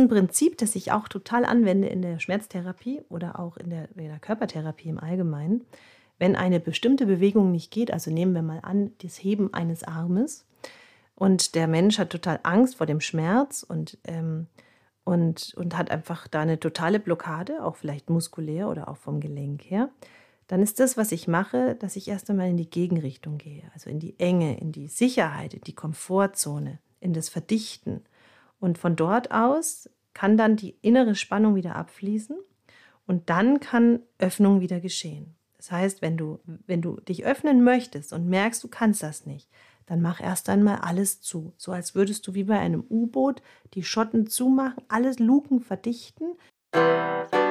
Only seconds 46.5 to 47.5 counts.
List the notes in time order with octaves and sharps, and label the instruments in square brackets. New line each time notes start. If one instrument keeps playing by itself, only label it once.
[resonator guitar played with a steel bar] C3 E3 G3 B3
G3 B3 D4 F#4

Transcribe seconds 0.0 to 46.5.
ein Prinzip, das ich auch total anwende in der Schmerztherapie oder auch in der, in der Körpertherapie im Allgemeinen. Wenn eine bestimmte Bewegung nicht geht, also nehmen wir mal an, das Heben eines Armes und der Mensch hat total Angst vor dem Schmerz und, ähm, und, und hat einfach da eine totale Blockade, auch vielleicht muskulär oder auch vom Gelenk her, dann ist das, was ich mache, dass ich erst einmal in die Gegenrichtung gehe, also in die Enge, in die Sicherheit, in die Komfortzone, in das Verdichten. Und von dort aus kann dann die innere Spannung wieder abfließen und dann kann Öffnung wieder geschehen. Das heißt, wenn du, wenn du dich öffnen möchtest und merkst, du kannst das nicht, dann mach erst einmal alles zu. So als würdest du wie bei einem U-Boot die Schotten zumachen, alles Luken verdichten,